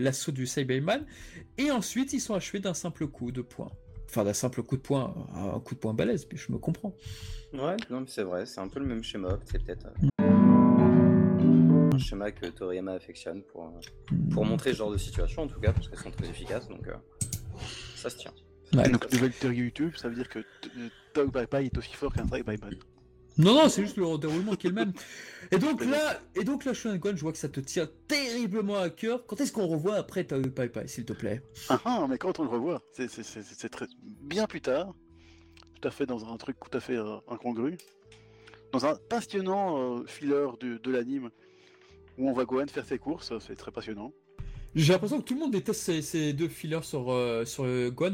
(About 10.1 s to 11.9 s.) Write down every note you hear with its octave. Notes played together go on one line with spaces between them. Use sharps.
G2 E3 G3 B3 D4 A4
A2
B2
A2
F#2 A2 E3 B3 F#4
G2
E3 B3 D4 G4
D3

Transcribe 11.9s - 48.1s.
un schéma que Toriyama affectionne pour, euh, pour montrer ce genre de situation, en tout cas, parce qu'elles sont très efficaces, donc ça se tient. Ouais. Donc, nouvelle théorie YouTube, ça veut dire que euh, Pai est aussi fort qu'un Pai. Non, non, c'est juste le déroulement qui est le même. Et donc là, et donc là, Shonen je vois que ça te tient terriblement à cœur. Quand est-ce qu'on revoit après Tao Pai Pai, s'il te plaît? Ah ah, mais quand on le revoit, c'est très bien plus tard, tout à fait dans un truc tout à fait euh, incongru, dans un passionnant euh, filler de, de l'anime où on voit Gohan faire ses courses, c'est très passionnant. J'ai l'impression que tout le monde déteste ces, ces deux fillers sur, euh, sur Gon,